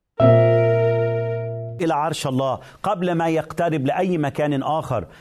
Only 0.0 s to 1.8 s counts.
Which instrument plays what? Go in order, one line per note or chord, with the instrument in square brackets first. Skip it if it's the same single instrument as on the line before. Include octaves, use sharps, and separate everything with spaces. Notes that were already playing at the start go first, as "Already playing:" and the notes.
[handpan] A#2 A#3 C4 [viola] A#4 [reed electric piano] E5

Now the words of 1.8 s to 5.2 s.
إلى عرش الله قبل ما يقترب لأي مكان آخر